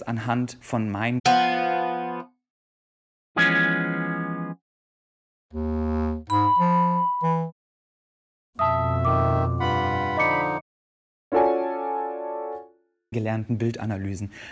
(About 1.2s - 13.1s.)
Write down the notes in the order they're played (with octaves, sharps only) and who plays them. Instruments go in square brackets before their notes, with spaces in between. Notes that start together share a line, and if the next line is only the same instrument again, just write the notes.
[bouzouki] F3 B3 [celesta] F#5
[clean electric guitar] E3 F3 G#3 B3 C#4
[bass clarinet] D#2
[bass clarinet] G#2 [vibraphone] B5
[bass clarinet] F3
E3
[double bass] F2 B2 [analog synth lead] E5 [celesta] A5 D#6
[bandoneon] D#3 [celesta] D6
[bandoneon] G2 F4 F#5 [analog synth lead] B5
[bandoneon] D3 F3 D#4 [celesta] D#5 D6 C#7
[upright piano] C#4 F4 F#4 A4 D5 G#5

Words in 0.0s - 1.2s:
anhand von meinen